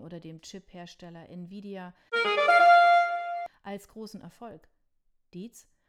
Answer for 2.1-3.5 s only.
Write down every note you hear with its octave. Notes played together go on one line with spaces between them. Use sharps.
A#4
G#4
D5
F5
F5